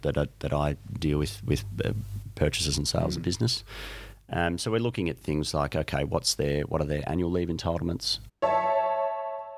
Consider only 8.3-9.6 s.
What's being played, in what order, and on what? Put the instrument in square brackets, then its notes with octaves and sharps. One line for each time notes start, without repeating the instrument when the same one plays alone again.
[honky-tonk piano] C#5 E5 A5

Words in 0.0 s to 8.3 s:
that, I, that I deal with, with uh, purchases and sales of business. Um, so we're looking at things like, okay, what's their, what are their annual leave entitlements?